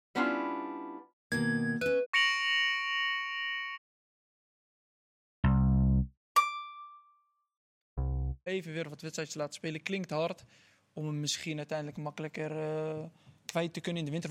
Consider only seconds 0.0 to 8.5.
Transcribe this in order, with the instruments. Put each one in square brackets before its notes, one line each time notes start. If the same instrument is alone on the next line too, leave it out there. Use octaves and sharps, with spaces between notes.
[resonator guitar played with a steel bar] G3 B3 C#4 D4 E4 F4
[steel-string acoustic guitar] B2 D#3 A#3 [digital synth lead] G#6
[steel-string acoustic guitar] C#4 E5 [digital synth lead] B4
[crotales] C#6 A#6 C#7 D7 F7 F#7
[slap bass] C2
[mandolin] D6
[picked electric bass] C2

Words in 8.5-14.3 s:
Even weer wat wedstrijdjes laten spelen. Klinkt hard. Om hem misschien uiteindelijk makkelijker eh, kwijt te kunnen in de winter.